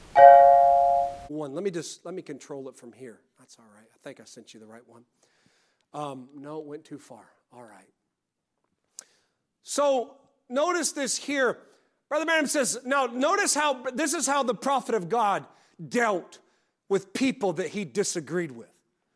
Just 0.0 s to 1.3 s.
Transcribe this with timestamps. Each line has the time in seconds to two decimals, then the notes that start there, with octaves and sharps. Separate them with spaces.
0.16 C#5 F5 G#5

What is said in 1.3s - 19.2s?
one. Let me just let me control it from here. That's all right. I think I sent you the right one. Um, no, it went too far. All right. So notice this here. Brother Branham says, now notice how this is how the prophet of God dealt with people that he disagreed with.